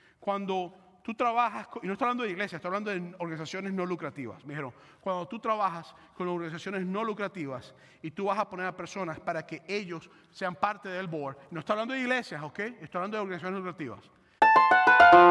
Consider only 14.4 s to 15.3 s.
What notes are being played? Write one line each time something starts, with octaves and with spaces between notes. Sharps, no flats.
A5
C6
F#5
B4
F5
F3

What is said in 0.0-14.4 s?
cuando tú trabajas, y no estoy hablando de iglesias, estoy hablando de organizaciones no lucrativas. Me dijeron, cuando tú trabajas con organizaciones no lucrativas y tú vas a poner a personas para que ellos sean parte del board, no estoy hablando de iglesias, ¿ok? Estoy hablando de organizaciones lucrativas.